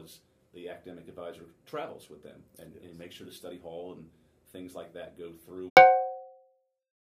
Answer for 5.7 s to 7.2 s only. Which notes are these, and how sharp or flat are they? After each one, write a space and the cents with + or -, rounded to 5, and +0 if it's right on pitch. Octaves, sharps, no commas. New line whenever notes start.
C5 +10 F#5 +10